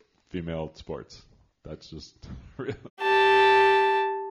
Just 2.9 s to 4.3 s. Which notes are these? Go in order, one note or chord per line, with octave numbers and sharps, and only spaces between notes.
G4 A5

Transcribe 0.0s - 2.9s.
female sports. That's just real.